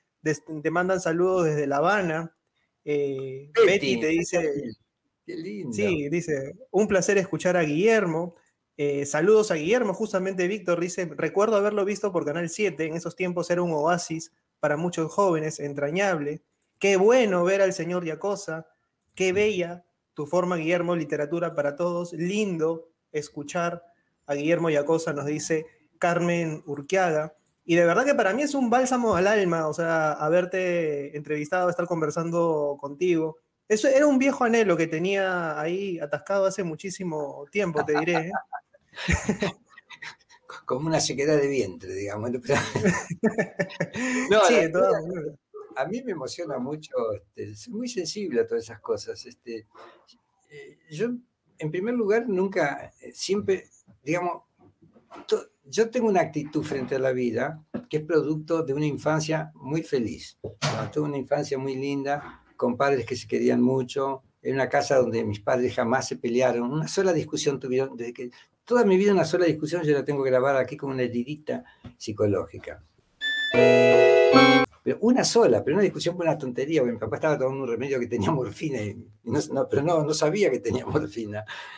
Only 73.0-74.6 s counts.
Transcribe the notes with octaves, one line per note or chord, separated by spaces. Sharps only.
A6
B2 G#4 A#4 B4 E5 D7
F#4 A#4
C3 C4 C#4 C#6 E6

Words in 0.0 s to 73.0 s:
te mandan saludos desde La Habana. Eh, Betty, Betty te dice, qué lindo. Sí, dice, un placer escuchar a Guillermo. Eh, saludos a Guillermo, justamente Víctor dice, recuerdo haberlo visto por Canal 7, en esos tiempos era un oasis para muchos jóvenes, entrañable. Qué bueno ver al señor Yacosa, qué bella tu forma, Guillermo, literatura para todos, lindo escuchar a Guillermo Yacosa, nos dice Carmen Urquiaga. Y de verdad que para mí es un bálsamo al alma, o sea, haberte entrevistado, estar conversando contigo. Eso era un viejo anhelo que tenía ahí atascado hace muchísimo tiempo, te diré. ¿eh? Como una sequedad de vientre, digamos. no, sí, maneras. A mí me emociona mucho, este, soy muy sensible a todas esas cosas. Este, eh, yo, en primer lugar, nunca, eh, siempre, digamos, to, yo tengo una actitud frente a la vida que es producto de una infancia muy feliz. ¿no? Tuve una infancia muy linda, con padres que se querían mucho, en una casa donde mis padres jamás se pelearon, una sola discusión tuvieron, desde que toda mi vida una sola discusión, yo la tengo grabada aquí como una heridita psicológica.